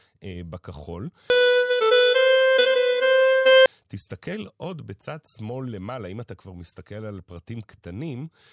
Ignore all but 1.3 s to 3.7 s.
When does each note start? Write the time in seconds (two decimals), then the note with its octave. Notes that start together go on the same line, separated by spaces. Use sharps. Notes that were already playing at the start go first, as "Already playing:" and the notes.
Already playing: B4
1.69 B4
1.81 A4
1.91 B4
2.14 C5
2.58 B4
2.66 C5
2.75 B4
3.01 C5
3.46 C5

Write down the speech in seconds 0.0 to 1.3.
אה, בכחול.